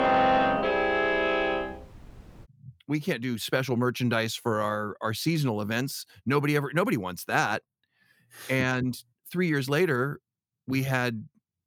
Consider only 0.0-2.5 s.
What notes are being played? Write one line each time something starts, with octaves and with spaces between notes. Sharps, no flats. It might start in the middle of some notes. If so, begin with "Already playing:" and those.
Already playing: F#2 C#3 E3 G#3 C4
G3 C4 E4 G#4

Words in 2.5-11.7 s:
we can't do special merchandise for our our seasonal events. Nobody ever nobody wants that. And 3 years later, we had